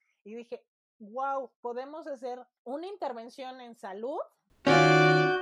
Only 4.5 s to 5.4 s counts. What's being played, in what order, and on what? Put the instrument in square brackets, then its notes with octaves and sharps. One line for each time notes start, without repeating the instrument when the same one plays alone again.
[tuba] D#3 [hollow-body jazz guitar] C#4 F4 [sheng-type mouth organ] F#4 G6 [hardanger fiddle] D5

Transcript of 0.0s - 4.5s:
Y dije, wow, podemos hacer una intervención en salud